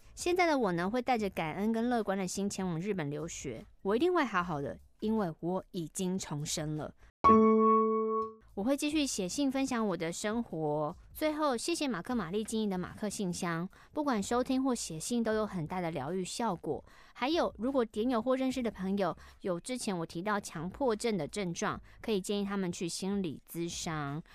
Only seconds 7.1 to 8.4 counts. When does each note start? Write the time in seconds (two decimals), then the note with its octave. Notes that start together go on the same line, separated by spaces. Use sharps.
7.24 A3 C#6